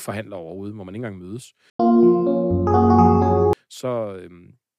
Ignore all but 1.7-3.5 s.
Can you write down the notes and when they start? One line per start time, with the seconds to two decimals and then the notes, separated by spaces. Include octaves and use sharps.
1.79 A#3 F4
2.03 F3
2.27 C#4
2.51 F#2
2.67 G#4
2.74 A#3 F#4
2.90 F#4
2.98 F3 G#4
3.21 C#4 G#4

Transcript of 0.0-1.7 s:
forhandler overhovedet, hvor man ikke engang mødes,